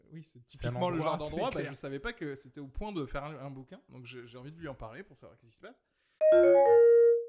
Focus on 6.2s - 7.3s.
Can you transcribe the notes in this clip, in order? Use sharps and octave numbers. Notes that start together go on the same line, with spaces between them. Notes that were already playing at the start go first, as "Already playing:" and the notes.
D#5
F4
C#5
G#5
A#4